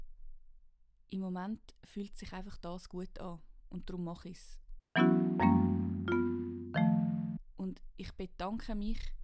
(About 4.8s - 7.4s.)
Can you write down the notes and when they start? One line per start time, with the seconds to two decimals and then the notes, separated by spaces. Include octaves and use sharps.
4.96 E3 F#3 B3 C#4 E4 F#4
5.40 F#2 F3 G3 G#3 A#3 C#4
6.08 B3 F4
6.74 D#3 F3 A3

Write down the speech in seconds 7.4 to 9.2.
Und ich bedanke mich